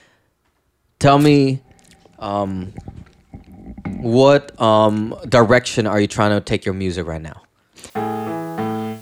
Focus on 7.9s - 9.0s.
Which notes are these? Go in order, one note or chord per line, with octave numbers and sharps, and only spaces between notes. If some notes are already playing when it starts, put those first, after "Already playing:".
A2 G#4
E3
A2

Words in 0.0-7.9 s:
tell me, um, what um direction are you trying to take your music right now?